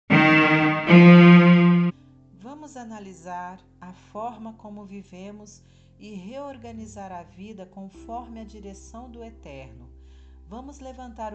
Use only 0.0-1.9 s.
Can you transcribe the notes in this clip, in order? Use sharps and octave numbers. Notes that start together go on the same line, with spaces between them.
D#3
F3